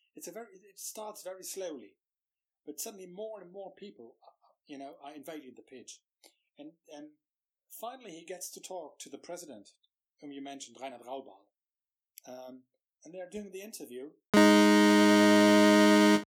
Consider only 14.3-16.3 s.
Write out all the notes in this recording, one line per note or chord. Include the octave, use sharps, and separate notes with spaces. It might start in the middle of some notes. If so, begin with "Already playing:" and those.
G#3 D#4